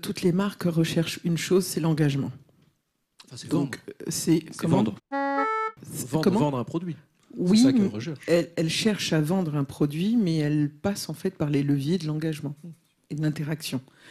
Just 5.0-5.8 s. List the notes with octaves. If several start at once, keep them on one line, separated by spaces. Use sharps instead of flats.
C#4
A4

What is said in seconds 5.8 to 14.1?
Vendre, vendre, un produit. Oui, ça elle, elle, cherche à vendre un produit, mais elle passe en fait par les leviers de l'engagement et de l'interaction.